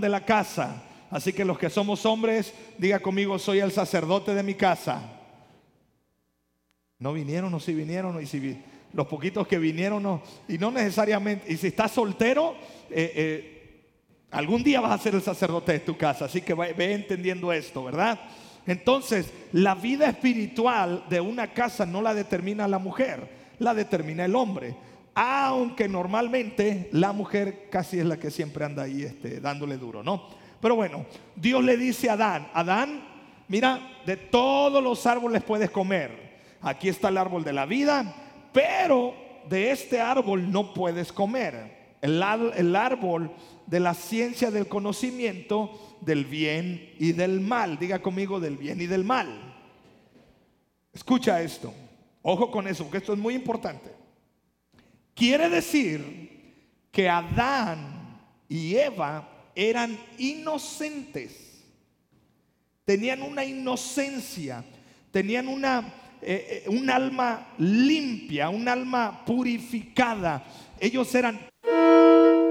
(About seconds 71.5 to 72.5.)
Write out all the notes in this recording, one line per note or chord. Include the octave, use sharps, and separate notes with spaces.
E4 A#4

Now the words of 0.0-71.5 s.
de la casa. Así que los que somos hombres, diga conmigo, soy el sacerdote de mi casa. No vinieron o si vinieron y si los poquitos que vinieron no, y no necesariamente, y si estás soltero, eh, eh, algún día vas a ser el sacerdote de tu casa, así que ve, entendiendo esto, ¿verdad? Entonces, la vida espiritual de una casa no la determina la mujer, la determina el hombre. Aunque normalmente la mujer casi es la que siempre anda ahí este, dándole duro, ¿no? Pero bueno, Dios le dice a Adán, Adán, mira, de todos los árboles puedes comer. Aquí está el árbol de la vida, pero de este árbol no puedes comer. El, árbol de la ciencia del conocimiento del bien y del mal. Diga conmigo del bien y del mal. Escucha esto. Ojo con eso, porque esto es muy importante. Quiere decir que Adán y Eva eran inocentes. Tenían una inocencia, tenían una, eh, eh, un alma limpia, un alma purificada. Ellos eran